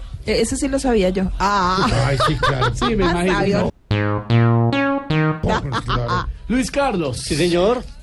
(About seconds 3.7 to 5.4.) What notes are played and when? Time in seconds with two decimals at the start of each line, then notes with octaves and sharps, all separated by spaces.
3.91 G#2
4.30 A#2
4.72 C#4
5.10 D#3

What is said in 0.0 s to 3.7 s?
Eh, Ese sí lo sabía yo. Ah, Ay, sí, claro. Sí, me imagino.